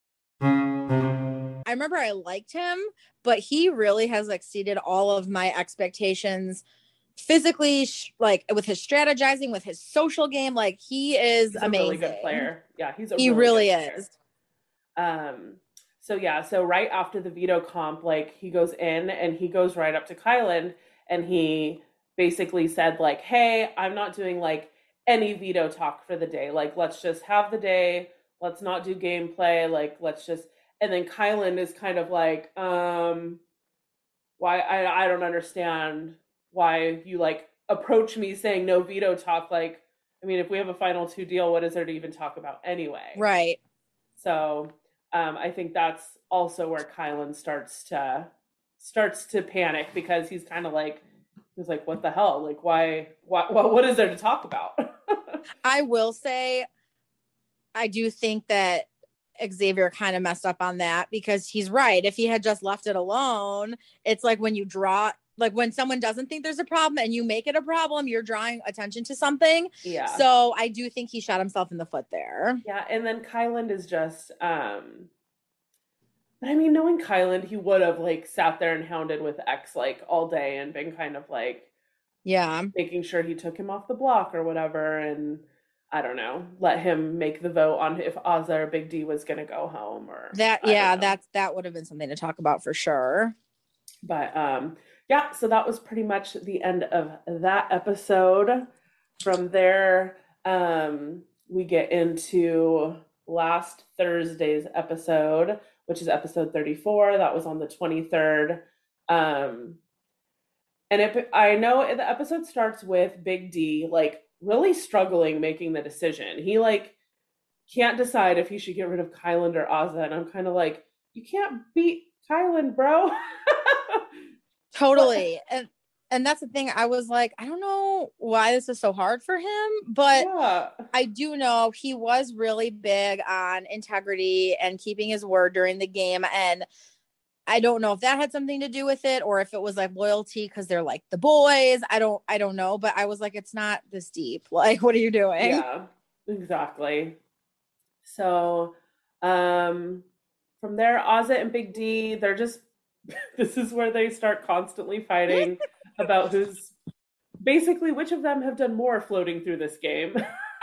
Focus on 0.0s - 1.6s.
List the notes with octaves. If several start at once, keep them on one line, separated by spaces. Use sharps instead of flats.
C#3
C3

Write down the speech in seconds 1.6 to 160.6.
I remember I liked him, but he really has exceeded all of my expectations physically, like with his strategizing, with his social game. Like he is he's amazing. really good player. Yeah, he's a he really, really is. Um, so yeah, so right after the veto comp, like he goes in and he goes right up to Kyland and he basically said like, "Hey, I'm not doing like any veto talk for the day. Like, let's just have the day. Let's not do gameplay. Like, let's just." And then Kyland is kind of like, um, why I I don't understand why you like approach me saying no veto talk. Like, I mean, if we have a final two deal, what is there to even talk about anyway? Right. So um, I think that's also where Kyland starts to starts to panic because he's kind of like he's like, what the hell? Like, why? What? What, is there to talk about? I will say, I do think that Xavier kind of messed up on that because he's right. If he had just left it alone, it's like when you draw, like when someone doesn't think there's a problem and you make it a problem, you're drawing attention to something. yeah. So I do think he shot himself in the foot there. yeah, and then Kyland is just um but I mean knowing Kyland, he would have like sat there and hounded with X like all day and been kind of like Yeah. making sure he took him off the block or whatever and I don't know, let him make the vote on if Azah or Big D was gonna go home or That, I yeah, that's, that would have been something to talk about for sure. But um yeah, so that was pretty much the end of that episode. From there, um we get into last Thursday's episode, which is episode 34. That was on the 23rd. Um and it, I know the episode starts with Big D like really struggling making the decision. He like can't decide if he should get rid of Kyland or Azah, and I'm kind of like, you can't beat Kyland, bro. Totally. and, and that's the thing. I was like, I don't know why this is so hard for him, but yeah. I do know he was really big on integrity and keeping his word during the game. And I don't know if that had something to do with it or if it was like loyalty because they're like the boys. I don't I don't know. But I was like, it's not this deep. Like, what are you doing? Yeah, exactly. So, um, from there, ozzy and Big D, they're just this is where they start constantly fighting about who's basically which of them have done more floating through this game.